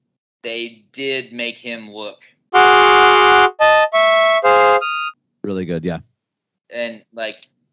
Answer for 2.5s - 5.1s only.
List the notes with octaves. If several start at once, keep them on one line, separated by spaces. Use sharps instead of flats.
F#4 G#4 F#5 C6 D6 F6
D#5 A5
E5 C#6
G#4 C5 F5
D#6 F6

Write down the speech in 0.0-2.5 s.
They did make him look